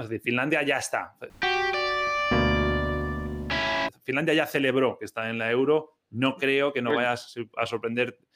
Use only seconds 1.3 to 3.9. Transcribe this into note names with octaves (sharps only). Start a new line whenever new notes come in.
F#4 G4
D5
D2 B2 A#3
C#4 E4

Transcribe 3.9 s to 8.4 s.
Finlandia ya celebró que está en la Euro no creo que no vayas a sorprender